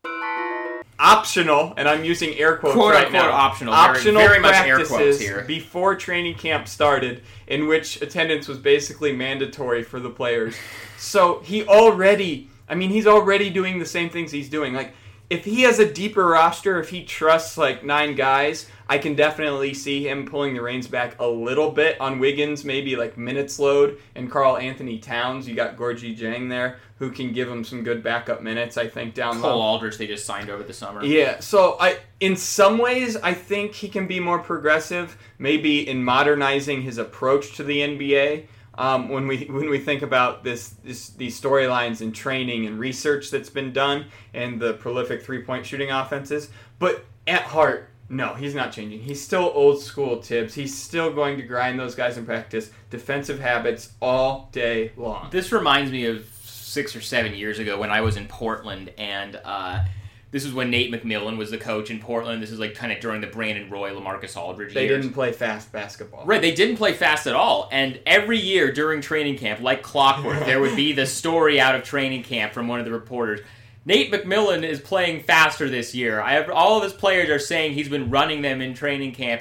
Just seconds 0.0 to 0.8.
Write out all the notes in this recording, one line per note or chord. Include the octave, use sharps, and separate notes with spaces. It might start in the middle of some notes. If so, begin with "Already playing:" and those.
E4 B4 C6 E6 F#6 D7
A5 C#6 B6
E4 F4 A#6
D#5
B4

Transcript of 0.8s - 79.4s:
optional, and I'm using air quotes quote right unquote now, optional, optional very, very practices here. before training camp started, in which attendance was basically mandatory for the players. so he already, I mean, he's already doing the same things he's doing. Like if he has a deeper roster, if he trusts like nine guys, I can definitely see him pulling the reins back a little bit on Wiggins, maybe like minutes load, and Karl-Anthony Towns. You got Gorgui Dieng there, who can give him some good backup minutes. I think down Cole low. Aldrich they just signed over the summer. Yeah, so I in some ways I think he can be more progressive, maybe in modernizing his approach to the NBA. Um, when we when we think about this, this these storylines and training and research that's been done and the prolific three point shooting offenses. But at heart, no, he's not changing. He's still old school Thibs. He's still going to grind those guys in practice, defensive habits all day long. This reminds me of six or seven years ago when I was in Portland, and uh, this is when Nate McMillan was the coach in Portland. This is like kind of during the Brandon Roy, Lamarcus Aldridge They years. didn't play fast basketball. Right, they didn't play fast at all. And every year during training camp, like clockwork, there would be the story out of training camp from one of the reporters. Nate McMillan is playing faster this year. I have, all of his players are saying he's been running them in training camp